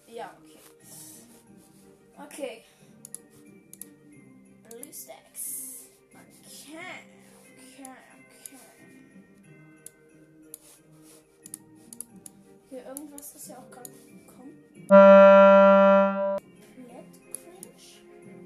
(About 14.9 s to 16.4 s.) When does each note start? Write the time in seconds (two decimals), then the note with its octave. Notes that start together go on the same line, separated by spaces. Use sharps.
14.91 G3